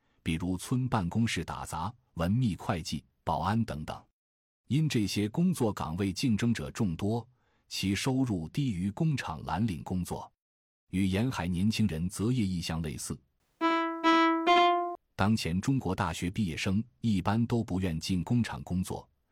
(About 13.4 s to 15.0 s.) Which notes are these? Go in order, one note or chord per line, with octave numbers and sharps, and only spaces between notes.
E4
E4
F4